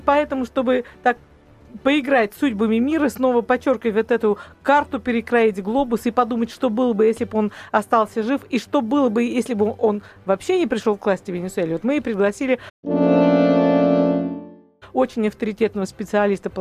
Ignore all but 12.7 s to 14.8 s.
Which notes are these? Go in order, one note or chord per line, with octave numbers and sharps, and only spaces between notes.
F2 A#2 F3 A3 C#4 D4